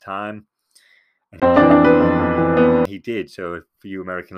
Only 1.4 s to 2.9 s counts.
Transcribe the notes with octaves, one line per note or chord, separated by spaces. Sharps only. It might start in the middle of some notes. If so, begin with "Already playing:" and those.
F2 C4 C5
D4 D5
E3
D4 D5
B3 B4
F2
F2
E3
B3